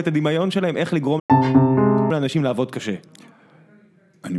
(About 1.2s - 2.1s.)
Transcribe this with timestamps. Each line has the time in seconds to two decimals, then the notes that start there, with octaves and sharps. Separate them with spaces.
1.30 C3 A5
1.55 C3
1.77 G#3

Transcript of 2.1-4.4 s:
לאנשים לעבוד קשה. אני